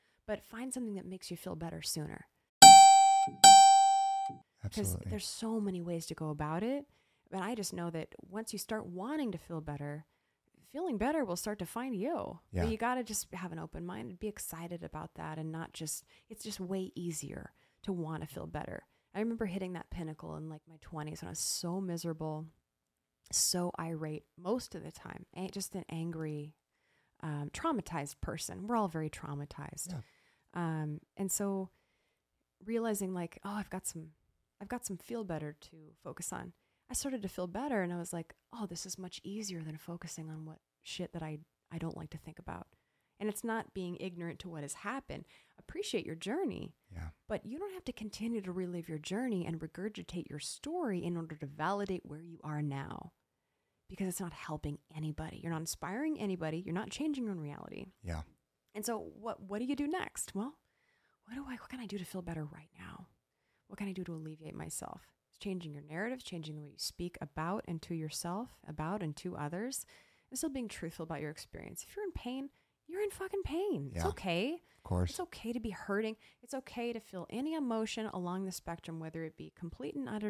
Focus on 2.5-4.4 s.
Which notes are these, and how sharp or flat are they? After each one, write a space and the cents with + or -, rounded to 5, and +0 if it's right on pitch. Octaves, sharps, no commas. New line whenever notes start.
G5 -15
G5 -10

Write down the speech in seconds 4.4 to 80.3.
Absolutely. Because there's so many ways to go about it. But I just know that once you start wanting to feel better, feeling better will start to find you. Yeah. But you got to just have an open mind and be excited about that and not just, it's just way easier to want to feel better. I remember hitting that pinnacle in like my 20s when I was so miserable, so irate most of the time, just an angry, um, traumatized person. We're all very traumatized. Yeah. Um, and so realizing like, oh, I've got some, I've got some feel better to focus on. I started to feel better and I was like, oh, this is much easier than focusing on what shit that I, I don't like to think about. And it's not being ignorant to what has happened. Appreciate your journey, yeah but you don't have to continue to relive your journey and regurgitate your story in order to validate where you are now because it's not helping anybody. You're not inspiring anybody. You're not changing your own reality. yeah And so what what do you do next? Well, what do I what can I do to feel better right now? What can I do to alleviate myself? Changing your narrative, changing the way you speak about and to yourself, about and to others, and still being truthful about your experience. If you're in pain, you're in fucking pain. It's okay. of course It's okay to be hurting. It's okay to feel any emotion along the spectrum, whether it be complete and utter